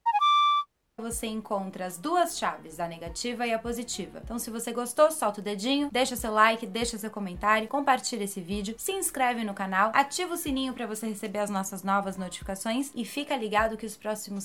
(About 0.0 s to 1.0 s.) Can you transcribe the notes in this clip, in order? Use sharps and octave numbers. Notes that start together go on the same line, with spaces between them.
A#5
G#5
D6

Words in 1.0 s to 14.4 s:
você encontra as duas chaves chaves, a negativa e a positiva. Então, se você gostou, solta o dedinho, deixa seu like, deixa seu comentário, compartilha esse vídeo, se inscreve no canal, ativa o sininho para você receber as nossas novas notificações e fica ligado que os próximos